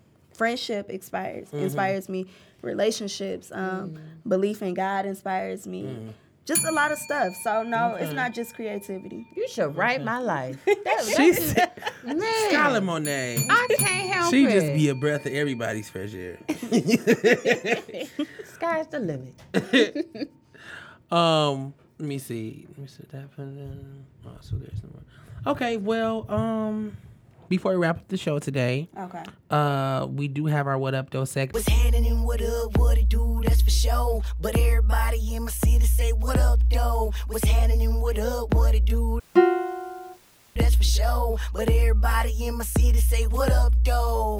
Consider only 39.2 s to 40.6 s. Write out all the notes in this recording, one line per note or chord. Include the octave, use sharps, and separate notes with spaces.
F4 F#4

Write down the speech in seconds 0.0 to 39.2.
friendship inspires Mm-hmm. inspires me relationships um, belief in god inspires me Mm. Just a lot of stuff so no it's not just creativity You should write my life. That, She said, man, Skyler Monet. I can't help She it. just be a breath of everybody's fresh air. Sky's the limit. Um, let me see. Let me see that. for the- Oh, so there's no more. Okay, well, um, before we wrap up the show today, Okay. uh, we do have our what up though segment. What's happening? What up? What it do? That's for sure. But everybody in my city What's happening? What up? What it do?